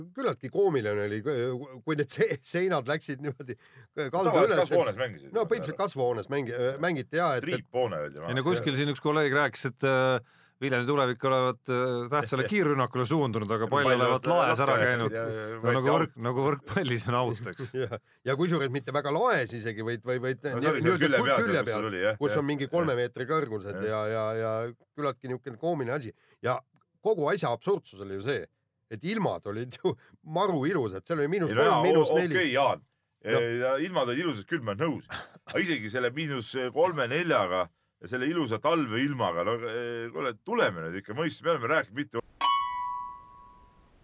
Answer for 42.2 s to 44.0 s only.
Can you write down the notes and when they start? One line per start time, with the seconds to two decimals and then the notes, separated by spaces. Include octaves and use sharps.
42.41 B5 C#6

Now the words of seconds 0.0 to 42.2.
küllaltki koomiline oli, kui need se- seinad läksid niimoodi kalda tavaliselt üles. kasvuhoones mängisid. no põhimõtteliselt kasvuhoones mängi-, mängiti ja, et, et triiphoone öeldi. ei no kuskil siin üks kolleeg rääkis, et äh, Viljandi tulevik olevat äh, tähtsale kiirrünnakule suundunud, aga pall olevat laes ära käinud. no nagu võrk, nagu võrkpallis on out, eks. ja, ja kusjuures mitte väga laes isegi, vaid, vaid, vaid No oli seal külje peal, kus on mingi kolme meetri kõrgused ja, ja, ja küllaltki niisugune koomiline asi. Ja kogu asja absurdsus oli ju see, et ilmad olid ju maru ilusad, seal oli miinus kolm, miinus okei neli. okay,, Jaan. Ilmad olid ilusad küll, ma olen nõus, aga isegi selle miinus kolme-neljaga ja selle ilusa talveilmaga, no eh, kuule, tuleme nüüd ikka mõistma, me oleme rääkinud mitu